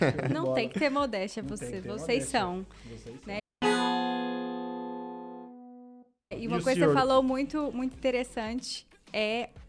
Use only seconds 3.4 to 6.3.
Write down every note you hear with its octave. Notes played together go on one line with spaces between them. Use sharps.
F3 B3 G#4